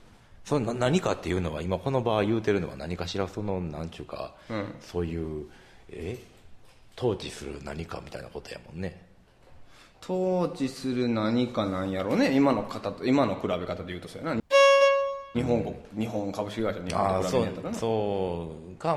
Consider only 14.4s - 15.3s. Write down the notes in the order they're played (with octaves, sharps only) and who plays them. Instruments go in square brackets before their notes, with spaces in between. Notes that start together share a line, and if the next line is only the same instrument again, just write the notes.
[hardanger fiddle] C#5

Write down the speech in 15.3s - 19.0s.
日本国、日本株式会社日本と比べたなそうか。